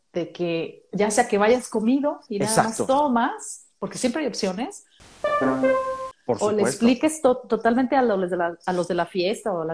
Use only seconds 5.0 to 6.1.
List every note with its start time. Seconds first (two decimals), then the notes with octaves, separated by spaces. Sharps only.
5.24 D5
5.41 C3
5.63 C5